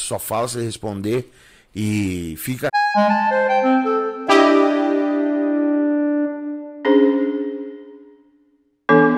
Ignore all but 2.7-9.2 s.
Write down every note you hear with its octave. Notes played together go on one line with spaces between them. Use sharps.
G#5
G#3
A5
C5
G5
C4
A4
D4 E4 G4 D#5
C#4 D4 G#4 C5
E3 B3 D4 A4 D6